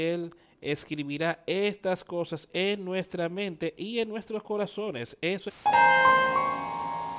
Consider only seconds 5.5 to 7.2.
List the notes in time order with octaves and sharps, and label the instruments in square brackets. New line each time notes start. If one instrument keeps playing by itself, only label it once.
[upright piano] G#5
[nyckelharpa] C5 [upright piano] A#5
[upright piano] C6
C#6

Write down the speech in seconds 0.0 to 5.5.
Él escribirá estas cosas en nuestra mente y en nuestros corazones. Eso